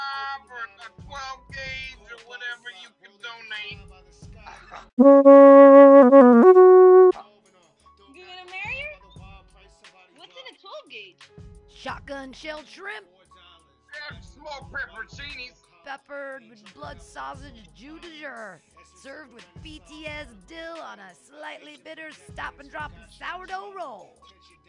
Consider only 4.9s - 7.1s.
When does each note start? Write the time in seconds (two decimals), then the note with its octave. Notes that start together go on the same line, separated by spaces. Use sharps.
4.98 B3
5.03 C#4
5.24 C#4
6.02 B3
6.11 C#4
6.21 B3
6.33 A#3
6.43 F#4
6.54 F#4